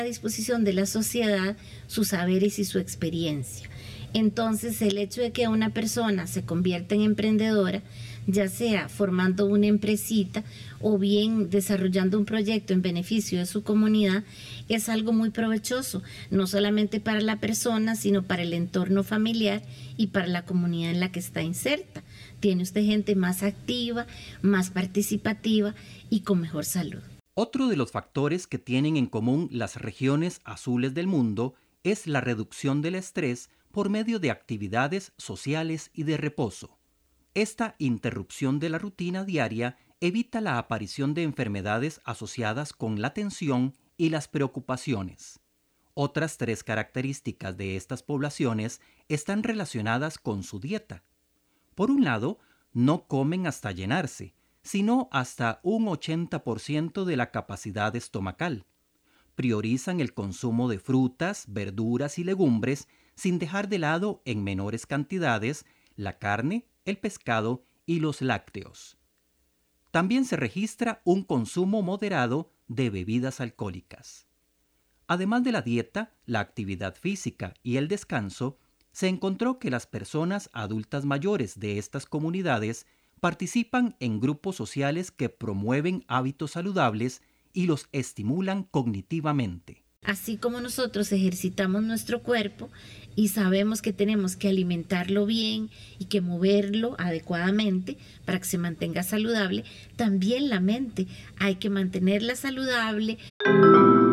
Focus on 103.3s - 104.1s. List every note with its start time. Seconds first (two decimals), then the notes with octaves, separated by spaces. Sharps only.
103.40 G#4
103.45 C3 E3 G#3 C4 G4
103.63 E4
103.74 A#2 G3 B3 F4